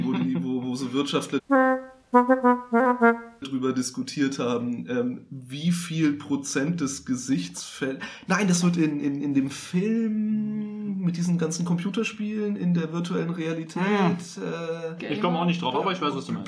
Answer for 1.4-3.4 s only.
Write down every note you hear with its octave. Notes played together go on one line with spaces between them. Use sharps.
C#4
C4
B3
C4
B3
A#3
C4
B3
A#3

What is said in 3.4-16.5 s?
drüber diskutiert haben, ähm, wie viel Prozent des Gesichtsfeld. Nein, das wird in, in, in dem Film mit diesen ganzen Computerspielen in der virtuellen Realität. Äh, Ich komme auch nicht drauf, aber ich weiß, was du meinst.